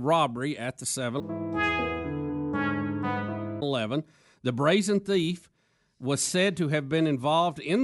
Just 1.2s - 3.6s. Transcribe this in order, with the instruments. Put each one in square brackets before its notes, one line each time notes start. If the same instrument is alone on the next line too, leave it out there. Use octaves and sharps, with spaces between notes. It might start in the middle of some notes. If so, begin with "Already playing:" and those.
Already playing: [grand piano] G#2 E3
E4
[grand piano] E2 [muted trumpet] G#4
[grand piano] B3
D3
D3
[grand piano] G#2 [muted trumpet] C#4
[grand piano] G#2
[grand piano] G#2 [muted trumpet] B3
[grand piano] E4